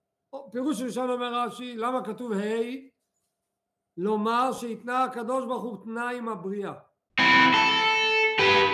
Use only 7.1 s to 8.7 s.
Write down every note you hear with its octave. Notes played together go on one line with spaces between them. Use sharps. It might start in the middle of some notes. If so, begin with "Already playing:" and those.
C4 E4
A4
G4 B4